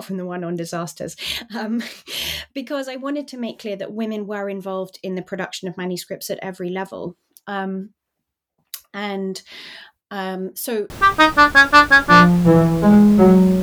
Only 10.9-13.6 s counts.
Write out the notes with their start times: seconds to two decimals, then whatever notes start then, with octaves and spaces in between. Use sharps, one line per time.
11.02 G4
11.19 D#4
11.37 D4
11.55 C#4
11.73 D4
11.91 C#4
12.09 F3 D4
12.46 E3
12.82 G#3
13.18 F#3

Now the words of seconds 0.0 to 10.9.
from the one on disasters, um, because I wanted to make clear that women were involved in the production of manuscripts at every level. Um, and um, so,